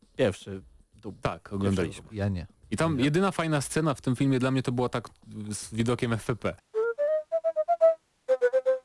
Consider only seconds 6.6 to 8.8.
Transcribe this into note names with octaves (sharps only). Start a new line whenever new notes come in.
A4
A#4
D5
D#5
E5
E5
D#5
F5
E5
C5
B4
C5
C5